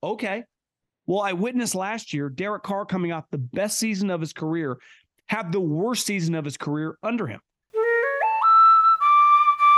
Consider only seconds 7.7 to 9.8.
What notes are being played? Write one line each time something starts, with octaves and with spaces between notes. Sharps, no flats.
A4
A#4
C#5
A5
E6
D6
D6